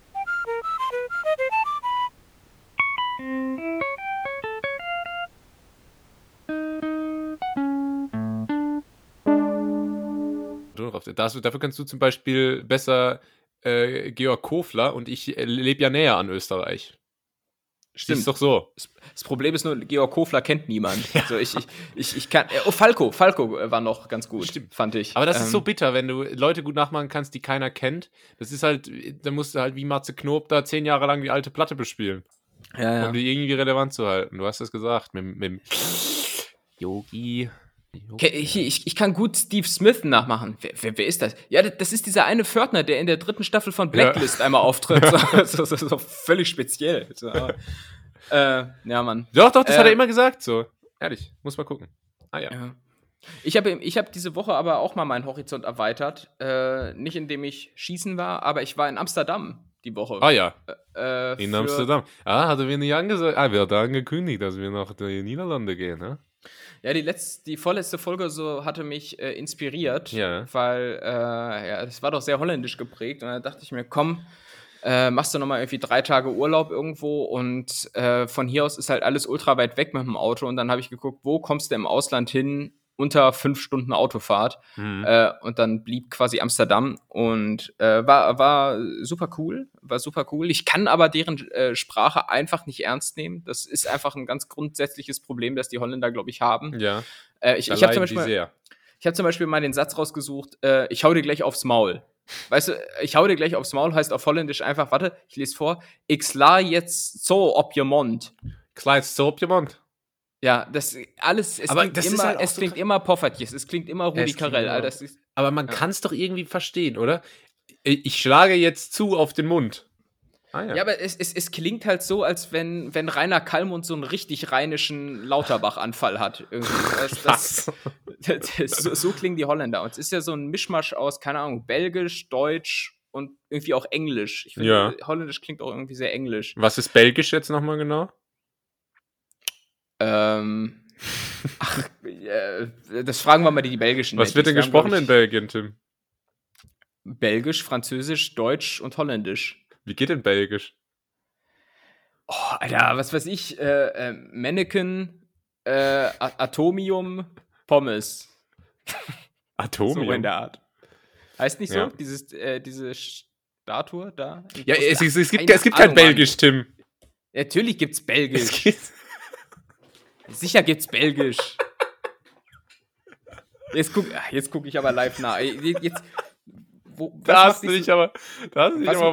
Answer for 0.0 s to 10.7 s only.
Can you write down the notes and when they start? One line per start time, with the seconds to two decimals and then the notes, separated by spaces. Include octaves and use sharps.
0.15 G5
0.27 F6
0.47 A#4
0.63 E6
0.79 C6
0.92 B4
1.10 F6
1.25 D#5
1.39 C5
1.51 A5
1.65 D6
1.83 B5
2.80 C#6
2.98 B5
3.19 C4
3.58 E4
3.81 C#5
3.98 G5
4.25 C#5
4.44 A4
4.64 C#5
4.79 F5
5.06 F5
6.49 D#4
6.82 D#4
7.42 F#5
7.57 C#4
8.13 A2
8.49 D4
9.26 G#3 D4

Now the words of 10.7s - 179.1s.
du drauf. Das, dafür kannst du zum Beispiel besser äh, Georg Kofler und ich äh, lebe ja näher an Österreich. Stimmt. Ist doch so. Das Problem ist nur, Georg Kofler kennt niemand. Also ich, ich, ich, ich kann. Äh, oh, Falco, Falco äh, war noch ganz gut, Stimmt. fand ich. Aber das ist Ähm, so bitter, wenn du Leute gut nachmachen kannst, die keiner kennt. Das ist halt, da musst du halt wie Matze Knob da zehn Jahre lang die alte Platte bespielen, Ja, um die irgendwie relevant zu halten. Du hast es gesagt, mit, mit dem Yogi. Ich, ich, ich kann gut Steve Smith nachmachen. Wer, wer, wer ist das? Ja, das- ist dieser eine Pförtner, der in der dritten Staffel von Blacklist einmal auftritt. So, so, so, so völlig speziell. Äh, ja, Mann. Doch, doch, das Äh, hat er immer gesagt, so. Ehrlich, muss mal gucken. Ah ja. Ja. Ich habe ich hab diese Woche aber auch mal meinen Horizont erweitert. Äh, nicht indem ich schießen war, aber ich war in Amsterdam die Woche. Ah ja, Äh, in für- Amsterdam. Ah, hat er mir nicht angesagt. Ah, wir hatten angekündigt, dass wir nach den Niederlande gehen, ne? Ja, die letzte, die vorletzte Folge so hatte mich äh, inspiriert, Ja. weil äh, ja, es war doch sehr holländisch geprägt und da dachte ich mir, komm, äh, machst du noch mal irgendwie drei Tage Urlaub irgendwo und äh, von hier aus ist halt alles ultra weit weg mit dem Auto und dann habe ich geguckt, wo kommst du im Ausland hin unter fünf Stunden Autofahrt Hm. äh, und dann blieb quasi Amsterdam und äh, war, war super cool, war super cool. Ich kann aber deren äh, Sprache einfach nicht ernst nehmen. Das ist einfach ein ganz grundsätzliches Problem, das die Holländer, glaube ich, haben. ja, Äh, ich ich habe zum, Beispiel- ich hab zum Beispiel mal den Satz rausgesucht, äh, ich hau dir gleich aufs Maul. Weißt du, ich hau dir gleich aufs Maul heißt auf Holländisch einfach, warte, ich lese vor, ich sla jetzt so ob je Mond. Kleid so op je mond. Ja, das alles, es Aber klingt immer, halt es so klingt immer Poffertjes, es klingt immer Rudi Carell. das ist, Aber man Ja. kann es doch irgendwie verstehen, oder? Ich schlage jetzt zu auf den Mund. Ah ja, aber es, es, es klingt halt so, als wenn, wenn Rainer Kallmund so einen richtig rheinischen Lauterbach-Anfall hat. Das, das, das, so, so klingen die Holländer. Und es ist ja so ein Mischmasch aus, keine Ahnung, Belgisch, Deutsch und irgendwie auch Englisch. Ich finde, Ja. Holländisch klingt auch irgendwie sehr englisch. Was ist Belgisch jetzt nochmal genau? Ähm, ach, äh, das fragen wir mal die, die belgischen. Was wird denn. Wir haben, gesprochen glaub in ich, Belgien, Tim? Belgisch, Französisch, Deutsch und Holländisch. Wie geht denn Belgisch? Oh, Alter, was weiß ich, äh, äh, Mannequin, äh, Atomium, Pommes. So Atomium? in der Art. Heißt nicht so? Ja. Dieses, äh, diese Statue da? ja, es, es, es gibt, es gibt kein. Belgisch, Tim. Natürlich gibt's Es Belgisch. gibt, Sicher gibt's Belgisch. Jetzt guck, jetzt guck ich aber live nach. Jetzt, wo, da hast du dich so, aber, da hast du dich Was- aber